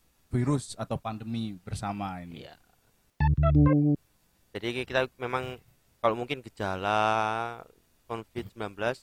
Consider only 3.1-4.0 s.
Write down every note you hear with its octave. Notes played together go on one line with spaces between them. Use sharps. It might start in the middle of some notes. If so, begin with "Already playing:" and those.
D2 A5
D2
E5
D3
C5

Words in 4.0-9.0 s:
Jadi kita memang kalau mungkin gejala COVID-19